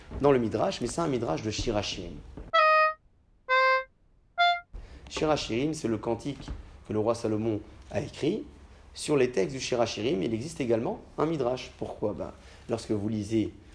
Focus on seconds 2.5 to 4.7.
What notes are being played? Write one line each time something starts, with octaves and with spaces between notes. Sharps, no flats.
E5
D#5
C5
F5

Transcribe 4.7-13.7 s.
Shirachirim, c'est le cantique que le roi Salomon a écrit. Sur les textes du Shirachirim, il existe également un Midrash. Pourquoi? Ben, Lorsque vous lisez